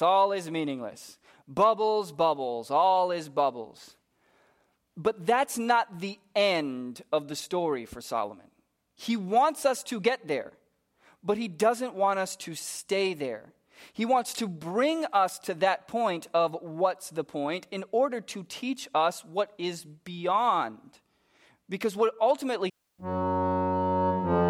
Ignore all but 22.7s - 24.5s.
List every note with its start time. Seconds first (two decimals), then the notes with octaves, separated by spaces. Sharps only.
23.01 F#2 F#3
24.22 F2 F3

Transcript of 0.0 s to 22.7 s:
all is meaningless. Bubbles, bubbles, all is bubbles. But that's not the end of the story for Solomon. He wants us to get there but he doesn't want us to stay there. He wants to bring us to that point of what's the point in order to teach us what is beyond. Because what ultimately